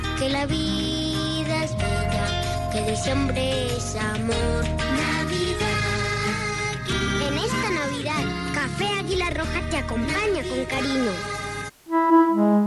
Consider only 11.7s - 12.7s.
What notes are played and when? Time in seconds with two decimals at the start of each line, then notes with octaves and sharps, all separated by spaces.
11.89 E4
12.11 E4
12.32 G#3